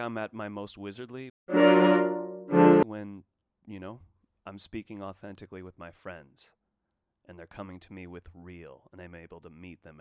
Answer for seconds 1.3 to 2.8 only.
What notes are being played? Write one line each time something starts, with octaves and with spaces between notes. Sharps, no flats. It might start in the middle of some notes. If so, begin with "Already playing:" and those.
F#3 D4 F4 A#4 D5
D3 F3 G#3 D4